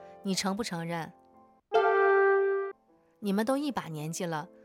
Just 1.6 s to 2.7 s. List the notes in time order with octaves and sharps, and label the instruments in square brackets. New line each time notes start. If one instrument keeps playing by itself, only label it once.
[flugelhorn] G4 [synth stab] A4 F5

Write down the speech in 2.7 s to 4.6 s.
你们都一把年纪了，